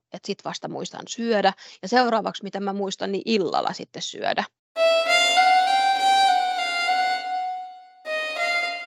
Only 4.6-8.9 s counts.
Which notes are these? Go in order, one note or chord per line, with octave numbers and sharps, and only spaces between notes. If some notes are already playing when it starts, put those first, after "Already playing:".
E5
F5
F#5
G5
G5
F#5
F5
F#5
D#5
F5